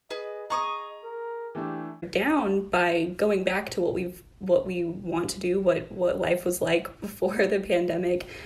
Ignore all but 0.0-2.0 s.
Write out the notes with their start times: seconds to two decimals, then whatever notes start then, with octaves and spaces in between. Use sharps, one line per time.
0.10 G#4 B4 D#5
0.50 G#4 D#5 A#5 C#6 D#6
1.04 A#4
1.55 E3 A3 D4 G4